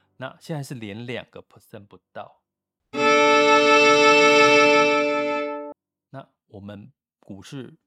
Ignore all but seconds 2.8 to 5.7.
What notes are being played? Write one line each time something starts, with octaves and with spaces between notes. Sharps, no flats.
D4 A4